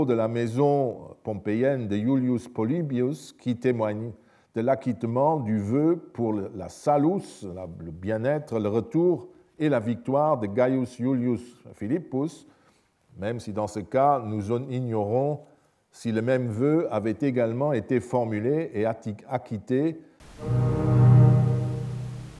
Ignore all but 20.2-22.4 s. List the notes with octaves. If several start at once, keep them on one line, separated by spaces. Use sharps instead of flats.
B1 G2 B2 D#3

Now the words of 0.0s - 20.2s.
de la maison pompéienne de Julius Polybius qui témoigne de l'acquittement du vœu pour la salus, le bien-être, le retour et la victoire de Gaius Julius Philippus, même si dans ce cas nous ignorons si le même vœu avait également été formulé et acquitté